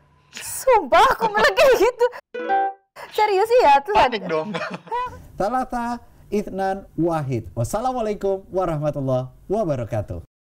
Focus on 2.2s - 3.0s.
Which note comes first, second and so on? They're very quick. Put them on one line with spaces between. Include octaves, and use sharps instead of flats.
B4 E4 C#5 G4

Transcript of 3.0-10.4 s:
Serius ya? Terus Panik dong. Talata Ithnan Wahid. Wassalamualaikum warahmatullahi wabarakatuh.